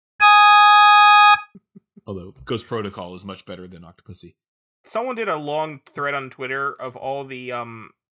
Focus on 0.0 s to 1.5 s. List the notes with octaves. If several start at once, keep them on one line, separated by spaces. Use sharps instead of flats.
G#5 D#6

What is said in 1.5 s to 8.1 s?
although Ghost Protocol is much better than Octopussy. Someone did a long thread on Twitter of all the um